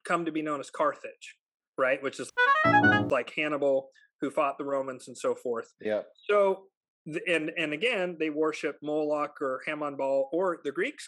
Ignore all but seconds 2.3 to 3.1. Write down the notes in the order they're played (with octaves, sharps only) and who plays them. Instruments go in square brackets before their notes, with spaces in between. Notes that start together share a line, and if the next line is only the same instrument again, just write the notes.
[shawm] B4
C#5
D#5
[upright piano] A#1 [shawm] E5
[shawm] G#5
[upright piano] G#2 [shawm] F#5
[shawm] G#4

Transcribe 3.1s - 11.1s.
like Hannibal, who fought the Romans and so forth. Yeah. So, and and again, they worship Moloch or Hammon-Baal, or the Greeks